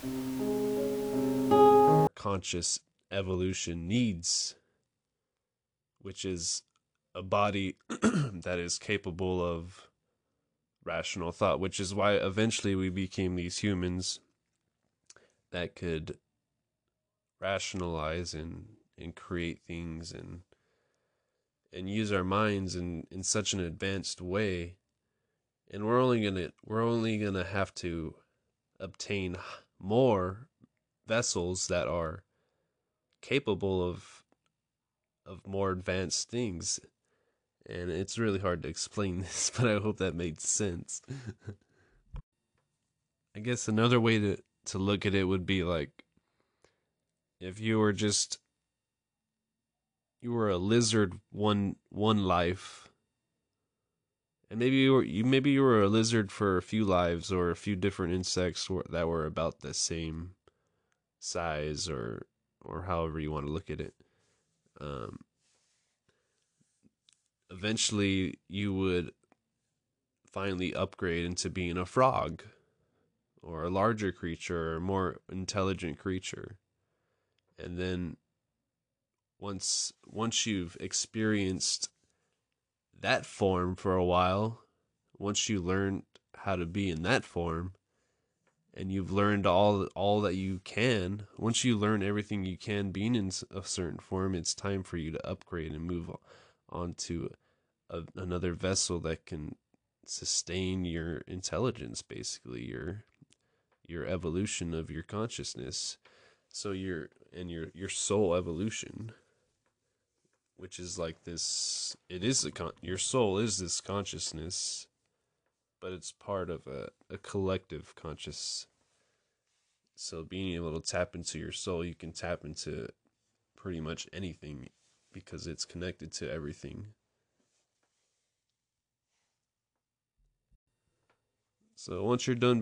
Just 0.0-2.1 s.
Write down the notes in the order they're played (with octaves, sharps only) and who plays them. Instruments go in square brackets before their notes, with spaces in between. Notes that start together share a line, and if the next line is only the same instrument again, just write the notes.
[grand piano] C3
G#3
C#4
C3
[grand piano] C#4 [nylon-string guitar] G#4
[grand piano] D#3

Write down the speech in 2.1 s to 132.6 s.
conscious evolution needs, which is a body that is capable of rational thought, which is why eventually we became these humans that could rationalize and and create things and and use our minds in, in such an advanced way. And we're only gonna we're only gonna have to obtain more vessels that are capable of of more advanced things. And it's really hard to explain this, but I hope that made sense. I guess another way to, to look at it would be like if you were just you were a lizard one one life and maybe you were you maybe you were a lizard for a few lives or a few different insects that were about the same size or or however you want to look at it. Um, eventually you would finally upgrade into being a frog or a larger creature or a more intelligent creature. And then once once you've experienced that form for a while, once you learn how to be in that form, and you've learned all all that you can, once you learn everything you can being in a certain form, it's time for you to upgrade and move on to a, another vessel that can sustain your intelligence, basically your your evolution of your consciousness. So your and your your soul evolution which is like this it is a con- your soul is this consciousness but it's part of a, a collective conscious. So being able to tap into your soul you can tap into pretty much anything because it's connected to everything. So once you're done